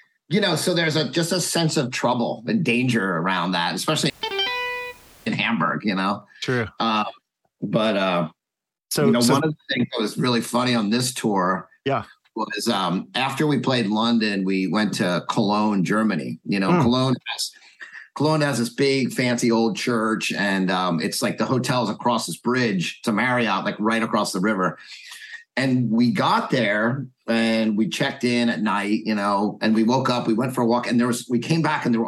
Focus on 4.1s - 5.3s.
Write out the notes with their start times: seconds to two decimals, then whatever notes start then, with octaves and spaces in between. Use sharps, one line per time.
4.23 A4
4.31 G4
4.39 G5
4.46 B4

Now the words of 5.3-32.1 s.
in Hamburg, you know. true Uh, but uh, so, you know, so one of the things that was really funny on this tour, Yeah. Was um after we played London, we went to Cologne, Germany. You know, Hmm. Cologne has Cologne has this big, fancy old church, and um, it's like the hotel's across this bridge to Marriott, like right across the river. And we got there and we checked in at night, you know, and we woke up, we went for a walk, and there was we came back and there were